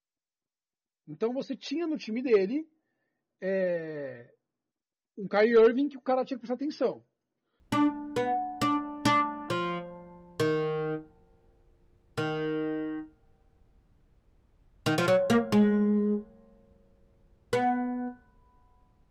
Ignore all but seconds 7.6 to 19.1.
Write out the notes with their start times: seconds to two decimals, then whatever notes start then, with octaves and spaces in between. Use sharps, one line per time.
7.72 D4
8.16 B3
8.61 D4
9.05 D4
9.50 F3
10.40 D#3
12.18 D#3
14.86 D#3
14.98 F3
15.08 F#3
15.30 A#3
15.52 G#3
17.53 B3